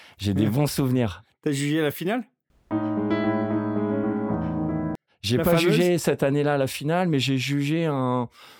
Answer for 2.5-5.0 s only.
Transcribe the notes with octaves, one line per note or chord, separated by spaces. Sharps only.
A2 D#4
G#3
E4
A2
E4
A2 D#4
G#3
C#4
A2
E2 D#4
D#3
E4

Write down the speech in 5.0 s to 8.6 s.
J'ai pas jugé cette année-là la finale, mais j'ai jugé un